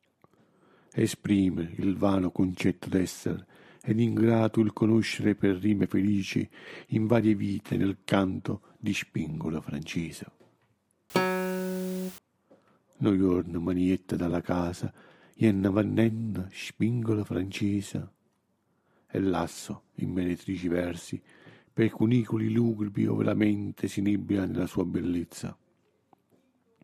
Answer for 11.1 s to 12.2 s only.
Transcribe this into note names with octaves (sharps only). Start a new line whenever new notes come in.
F#3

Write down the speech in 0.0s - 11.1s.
Esprime il vano concetto d'essere, ed ingrato il conoscere per rime felici in varie vite nel canto di spingola francese.